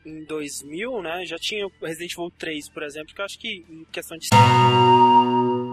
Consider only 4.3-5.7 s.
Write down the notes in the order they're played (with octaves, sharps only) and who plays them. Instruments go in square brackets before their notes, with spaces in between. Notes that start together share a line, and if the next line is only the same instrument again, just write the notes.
[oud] B2 [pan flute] A#5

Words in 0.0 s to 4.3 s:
em 2000, né? Já tinha o Resident Evil 3, por exemplo, que eu acho que em questão de